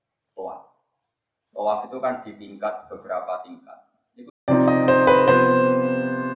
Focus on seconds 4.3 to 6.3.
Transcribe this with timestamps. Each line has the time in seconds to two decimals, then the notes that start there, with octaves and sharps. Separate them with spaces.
4.48 C3 F3 C4 D#4 D5
4.68 D#5
4.88 C5
5.07 B4
5.27 C3 F3 B3 C5